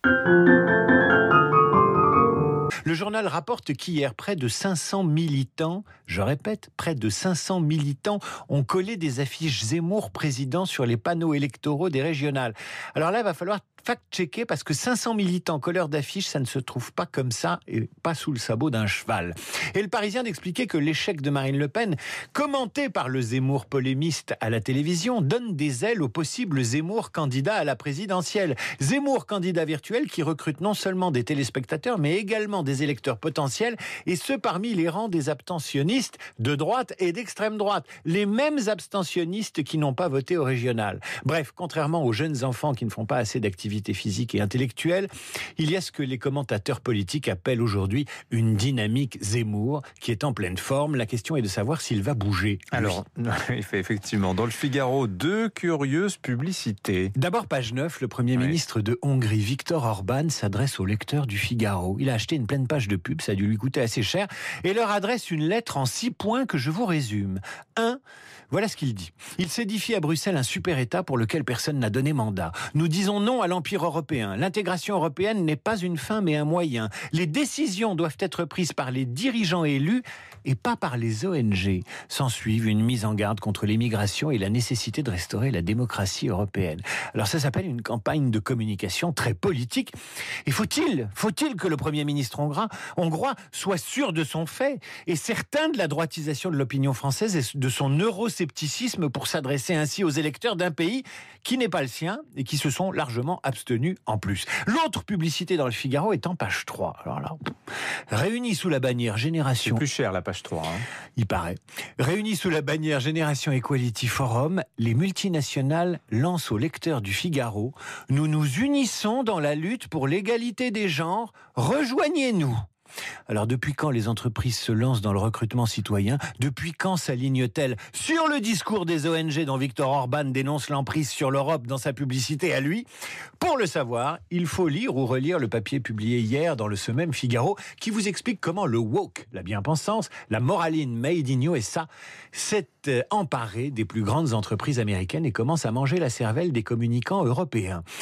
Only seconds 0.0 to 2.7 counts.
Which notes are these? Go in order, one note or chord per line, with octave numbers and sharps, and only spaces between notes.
C4 F6 G6
F3 F#6 G#6
C4 G6 A6
A3 G6 A6
C4 G6 A6
G#6
A3 F6 G6
D3 D#6 F6
D3 C#6 D#6
G3 C6 D6
D3 D#6
D6
A#3 C#6 D#6
D3